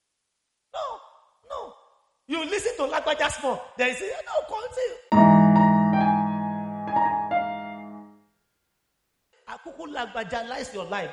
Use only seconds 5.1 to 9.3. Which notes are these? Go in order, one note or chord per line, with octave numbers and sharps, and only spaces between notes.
G#2 E3 A#5
A#5
G5
G#5
G#5
A#5
G#5
F5